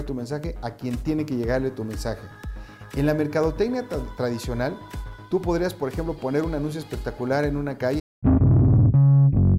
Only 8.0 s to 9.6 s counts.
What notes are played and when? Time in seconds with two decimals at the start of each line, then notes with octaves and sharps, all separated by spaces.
8.24 G#1 D#2 C4
8.40 A1 F#2 A2 C3
8.94 C#3
9.32 F#1 F#2